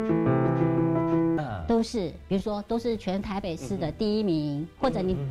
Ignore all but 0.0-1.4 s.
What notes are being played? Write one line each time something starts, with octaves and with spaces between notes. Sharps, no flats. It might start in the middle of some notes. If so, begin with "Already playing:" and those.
Already playing: A3
E3
C3
E3
E3
E3
E4
E3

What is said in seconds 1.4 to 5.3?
都是，比如说都是全台北市的第一名，或者你